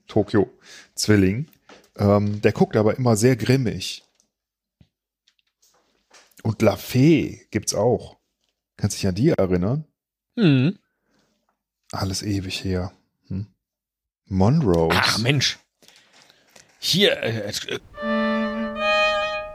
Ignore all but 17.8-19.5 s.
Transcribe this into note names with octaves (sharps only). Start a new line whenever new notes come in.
A3 D5
D#5 G#5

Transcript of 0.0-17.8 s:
Tokyo-Zwillingen. Ähm, der guckt aber immer sehr grimmig. Und La Fee gibt's auch. Kannst dich an die erinnern? Hm. Alles ewig her. Hm. Monrose. Ach Mensch. Hier, äh, äh,